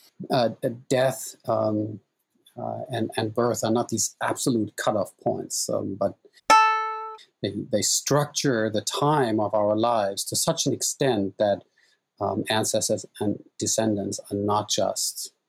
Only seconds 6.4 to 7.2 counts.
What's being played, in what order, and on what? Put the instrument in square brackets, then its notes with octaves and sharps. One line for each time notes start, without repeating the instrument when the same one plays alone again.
[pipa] A4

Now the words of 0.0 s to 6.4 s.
Uh, death um, uh, and, and birth are not these absolute cutoff points, um, but